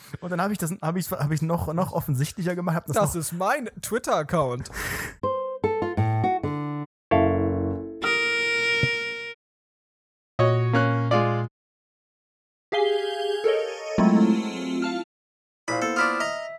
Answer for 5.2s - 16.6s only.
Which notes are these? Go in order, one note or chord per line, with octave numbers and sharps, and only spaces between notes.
C5
A4
F4
A2
F#4
D3
F#1 E4 A4 F5 C#6
A#4 D#6 F6
A#2 F#4 C#5 D#5
A#3 C#4 F#6
G#3 F4 D5
G4 G#4 F5 G#5 G7
A4 A#4 C#5 D#5
F#3 G#3 A3 C4 E4 F4
F5 A5 F6
A#1 E4 C5 F5 B5
A#3 B3 A4 C5
D4 E4 F4 D#6 F6
D#5 E5 A#5